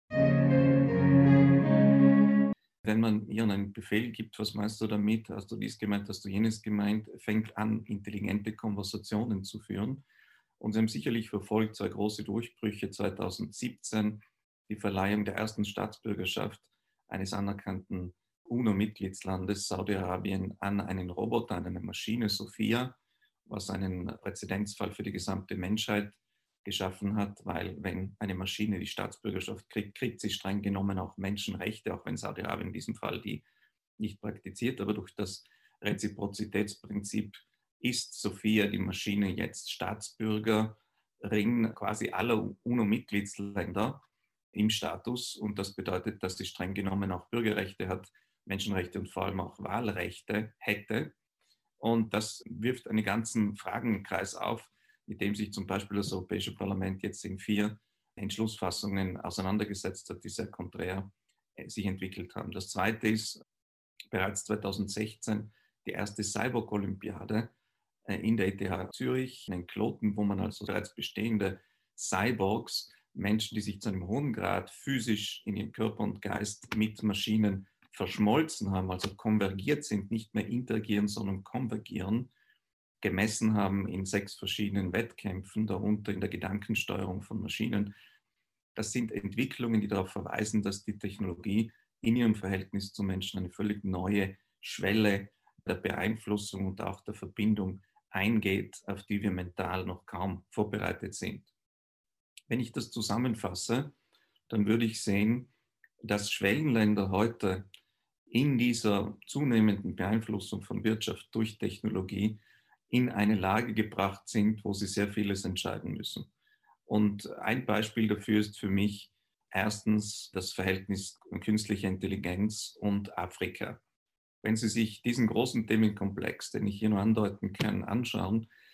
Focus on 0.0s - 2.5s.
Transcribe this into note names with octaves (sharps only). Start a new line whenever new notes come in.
D#2 C#3 F3 D#5
C5
F#2 C#3 F3 A#4
G#4
C#3 G#3 C#4 D#4
C#4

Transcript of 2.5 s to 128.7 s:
wenn man ihr einen Befehl gibt, was meinst du damit? Hast du dies gemeint, hast du jenes gemeint? Fängt an, intelligente Konversationen zu führen. Und sie haben sicherlich verfolgt zwei große Durchbrüche 2017, die Verleihung der ersten Staatsbürgerschaft eines anerkannten UNO-Mitgliedslandes Saudi-Arabien an einen Roboter, an eine Maschine, Sophia, was einen Präzedenzfall für die gesamte Menschheit geschaffen hat, weil wenn eine Maschine die Staatsbürgerschaft kriegt, kriegt sie streng genommen auch Menschenrechte, auch wenn Saudi-Arabien in diesem Fall die nicht praktiziert. Aber durch das Reziprozitätsprinzip ist Sophia, die Maschine, jetzt Staatsbürgerin quasi aller UNO-Mitgliedsländer im Status. Und das bedeutet, dass sie streng genommen auch Bürgerrechte hat, Menschenrechte und vor allem auch Wahlrechte hätte. Und das wirft einen ganzen Fragenkreis auf, mit dem sich zum Beispiel das Europäische Parlament jetzt in vier Entschlussfassungen auseinandergesetzt hat, die sehr konträr äh, sich entwickelt haben. Das zweite ist bereits 2016 die erste Cyborg-Olympiade äh, in der ETH Zürich, in Kloten, wo man also bereits bestehende Cyborgs, Menschen, die sich zu einem hohen Grad physisch in ihrem Körper und Geist mit Maschinen verschmolzen haben, also konvergiert sind, nicht mehr interagieren, sondern konvergieren, gemessen haben in sechs verschiedenen Wettkämpfen, darunter in der Gedankensteuerung von Maschinen. Das sind Entwicklungen, die darauf verweisen, dass die Technologie in ihrem Verhältnis zu Menschen eine völlig neue Schwelle der Beeinflussung und auch der Verbindung eingeht, auf die wir mental noch kaum vorbereitet sind. Wenn ich das zusammenfasse, dann würde ich sehen, dass Schwellenländer heute in dieser zunehmenden Beeinflussung von Wirtschaft durch Technologie in eine Lage gebracht sind, wo sie sehr vieles entscheiden müssen. Und ein Beispiel dafür ist für mich erstens das Verhältnis künstlicher Intelligenz und Afrika. Wenn Sie sich diesen großen Themenkomplex, den ich hier nur andeuten kann, anschauen,